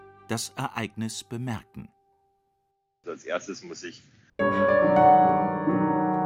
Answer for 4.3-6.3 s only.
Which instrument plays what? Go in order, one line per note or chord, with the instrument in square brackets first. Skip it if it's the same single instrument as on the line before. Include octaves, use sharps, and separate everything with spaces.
[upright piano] G2 C#5
D5
D#3 F#3
F#5
G2
D#3 F#3